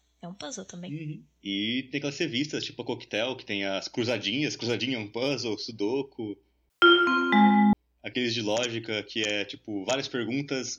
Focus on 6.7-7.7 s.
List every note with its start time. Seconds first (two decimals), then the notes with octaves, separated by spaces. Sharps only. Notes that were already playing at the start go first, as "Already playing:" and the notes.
6.82 F4
7.07 C4
7.32 G#3